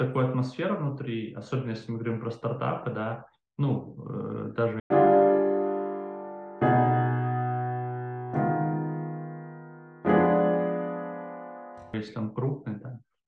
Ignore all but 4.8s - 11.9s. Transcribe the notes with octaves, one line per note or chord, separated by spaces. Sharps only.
D3 G3 D4 F4 G#4
B2 B3 D#4 G#4
D#3 G#3 B3 F4
F3 G#3 B3 D4 G#4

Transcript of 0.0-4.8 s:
такую атмосферу внутри, особенно если мы говорим про стартапы, да, ну, э, даже